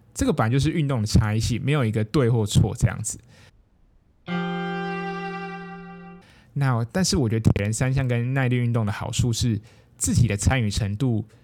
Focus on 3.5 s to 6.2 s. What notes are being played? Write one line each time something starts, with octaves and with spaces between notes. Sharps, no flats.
F3 G4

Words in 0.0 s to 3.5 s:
这个本来就是运动的差异性，没有一个对或错这样子。